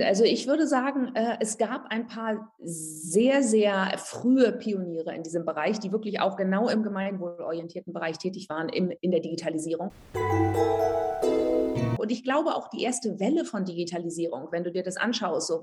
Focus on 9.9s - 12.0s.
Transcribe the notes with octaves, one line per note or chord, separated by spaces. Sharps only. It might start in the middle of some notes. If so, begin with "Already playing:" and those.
G2 F#4 A4 F#5 B5 B6
E4 G5
A4 A#4 E5 G5 G#5
E5 F#5 G5
C4 E4 F#4 A4 B4 D#5
A#2 C#3 A#3 E4